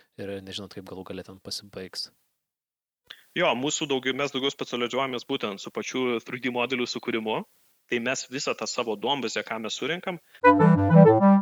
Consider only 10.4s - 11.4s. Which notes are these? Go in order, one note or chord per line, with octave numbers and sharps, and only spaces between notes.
G2 B4
E3 G3 A4
G2
E3 G3 B4
A2 A4
G3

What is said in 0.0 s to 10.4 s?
ir nežinot, kaip galų galėtum pasibaigs. Jo, mūsų daugiau, mes daugiau specializuojamės būtent su pačiu 3D modelių sukūrimu. Tai mes visą tą savo duombazę, ką mes surinkam,